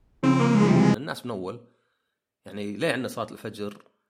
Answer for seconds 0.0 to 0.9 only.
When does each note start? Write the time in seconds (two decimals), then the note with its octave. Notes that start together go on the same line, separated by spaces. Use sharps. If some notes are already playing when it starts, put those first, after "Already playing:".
0.23 C#3 F3 C4
0.40 A#3
0.55 G#3
0.62 F3
0.67 C3 E3 G3
0.79 G#3